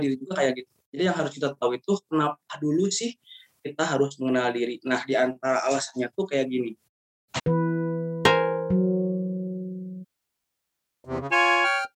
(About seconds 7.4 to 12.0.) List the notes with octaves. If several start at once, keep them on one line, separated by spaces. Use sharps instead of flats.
E3 B4
A#4 C5 G#5
F#3
E2 C3
C#3
F4 C#5 G#5
G5 F6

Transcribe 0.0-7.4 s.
diri juga kayak gitu. Jadi yang harus kita tahu itu kenapa dulu sih kita harus mengenal diri? Nah di antara alasannya tuh kayak gini